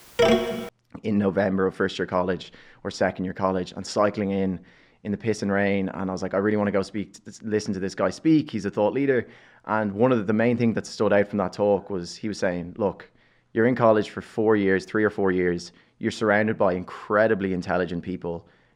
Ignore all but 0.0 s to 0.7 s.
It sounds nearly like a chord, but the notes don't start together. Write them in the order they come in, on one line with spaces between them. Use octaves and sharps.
A#4 E4 G4 A#3 F#4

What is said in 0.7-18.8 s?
in November of first year college or second year college, and cycling in in the piss and rain. And I was like, I really want to go speak, listen to this guy speak. He's a thought leader. And one of the, main thing that stood out from that talk was he was saying, look, you're in college for four years, three or four years. You're surrounded by incredibly intelligent people.